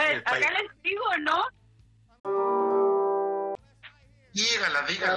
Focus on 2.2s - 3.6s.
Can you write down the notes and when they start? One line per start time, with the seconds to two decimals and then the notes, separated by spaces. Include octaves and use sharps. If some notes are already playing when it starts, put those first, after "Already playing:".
2.25 G3
2.36 A#3
2.47 E3
2.59 A2
2.70 G3